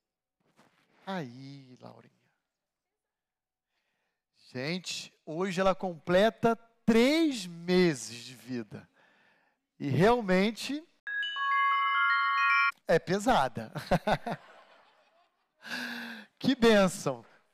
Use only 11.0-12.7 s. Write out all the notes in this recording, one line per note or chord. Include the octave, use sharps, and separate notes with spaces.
G#6
F#7
C#6
C7
E6
F6
A#6
D#7
D7